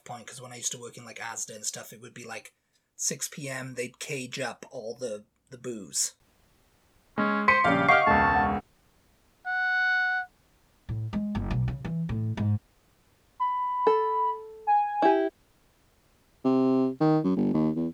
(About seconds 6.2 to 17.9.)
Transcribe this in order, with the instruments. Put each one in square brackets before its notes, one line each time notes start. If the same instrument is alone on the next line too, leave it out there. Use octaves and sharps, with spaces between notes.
[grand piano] G#3 [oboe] C#4
[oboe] C5 [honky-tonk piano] C6 C#7 [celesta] B6 [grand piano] D#7
[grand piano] A#1 C#3 G3 [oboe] G4 [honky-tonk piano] F5
[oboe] G4 [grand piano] D#5 [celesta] F5 F#5 C7 [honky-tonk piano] C#6 F6
[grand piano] E1 C#2 [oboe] A5
[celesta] F#5
[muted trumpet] F#5
[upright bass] A2
G#3
F#1
B1
C#3
E3
A2
G#2
[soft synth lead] B5
[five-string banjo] A4
[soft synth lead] G#5
[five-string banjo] E4 G4
[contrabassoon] C3
D#3
F#2
G1
D#2
E2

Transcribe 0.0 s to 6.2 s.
point because when I used to work in like Asda and stuff, it would be like six p.m. They'd cage up all the the booze.